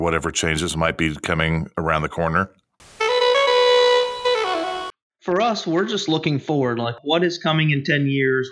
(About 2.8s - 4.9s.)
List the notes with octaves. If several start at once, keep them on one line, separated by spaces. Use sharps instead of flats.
A4
B4
B4
C#5
B4
B4
A4
F#4
E4
F#4